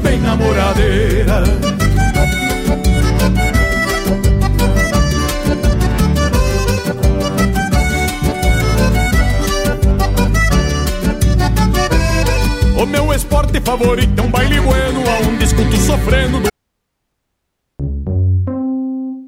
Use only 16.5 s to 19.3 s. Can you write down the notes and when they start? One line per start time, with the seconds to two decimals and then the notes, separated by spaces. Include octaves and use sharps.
17.80 C#2
18.07 F#2
18.47 C4